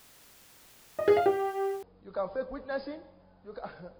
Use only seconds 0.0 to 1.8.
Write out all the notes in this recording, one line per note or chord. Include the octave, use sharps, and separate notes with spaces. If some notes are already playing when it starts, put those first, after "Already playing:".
D#5
G#4
F5
G4